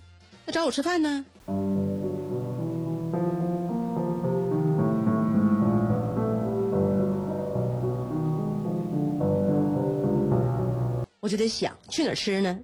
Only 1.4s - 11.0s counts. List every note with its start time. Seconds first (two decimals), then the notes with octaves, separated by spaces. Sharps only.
1.48 G2
1.75 G1
2.03 F#3
2.31 B2
2.58 E3
2.85 E3
3.13 F3
3.41 F3
3.69 A#3
3.96 F3
4.24 C3
4.51 D#3
4.79 A2
5.07 A2
5.34 G#2
5.61 A#1
5.89 A1
6.17 A3
6.44 G3
6.72 G1
7.00 F#3
7.27 D#4
7.55 B1
7.82 B2
8.10 D#3
8.38 G#3
8.65 F3
8.93 D3
9.20 G1
9.48 D3
9.75 C3
10.04 C#2
10.31 B1
10.59 B1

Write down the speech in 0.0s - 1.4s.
那找我吃饭呢，